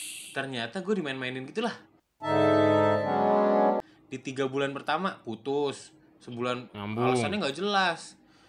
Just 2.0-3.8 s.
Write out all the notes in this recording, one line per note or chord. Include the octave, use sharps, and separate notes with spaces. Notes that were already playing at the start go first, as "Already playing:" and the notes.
G#2 D3 D#4 E5 A5
F#3 G#3 B3 C#4 D4